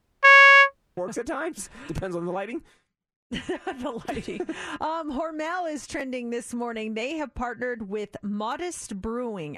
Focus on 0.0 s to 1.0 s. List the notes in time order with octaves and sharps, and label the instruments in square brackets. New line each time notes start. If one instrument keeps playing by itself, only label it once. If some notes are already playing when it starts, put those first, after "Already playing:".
[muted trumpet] C#5